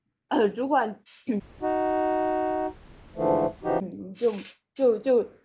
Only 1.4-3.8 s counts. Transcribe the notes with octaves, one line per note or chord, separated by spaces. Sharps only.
D#4 F#4
G#2 D3 E3 F3 A3
C#3 E3 F3 D#4 F#4 G4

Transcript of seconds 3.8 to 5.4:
就就就。